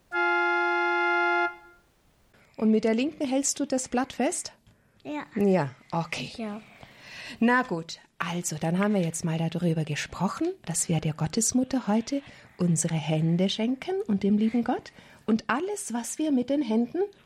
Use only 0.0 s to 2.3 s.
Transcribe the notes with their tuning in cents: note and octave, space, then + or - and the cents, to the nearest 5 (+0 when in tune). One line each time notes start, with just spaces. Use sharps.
F4 +0 F5 +0 G#5 +30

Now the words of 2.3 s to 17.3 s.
Und mit der linken hältst du das Blatt fest? Ja. Ja, okay. Ja. Na gut, also dann haben wir jetzt mal darüber gesprochen, dass wir der Gottesmutter heute unsere Hände schenken und dem lieben Gott und alles, was wir mit den Händen